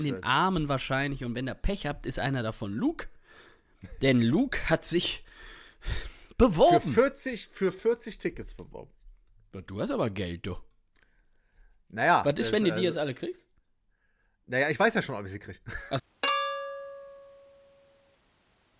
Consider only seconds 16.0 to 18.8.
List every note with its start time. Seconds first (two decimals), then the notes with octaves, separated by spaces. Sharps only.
16.23 C#5 D6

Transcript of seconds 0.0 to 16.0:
in den. Armen wahrscheinlich und wenn ihr Pech habt, ist einer davon Luke. Denn Luke hat sich Für beworben. 40, für 40 Tickets beworben. Du hast aber Geld, du. Naja. Was ist, wenn du die jetzt also, alle kriegst? Naja, ich weiß ja schon, ob ich sie kriege. Ach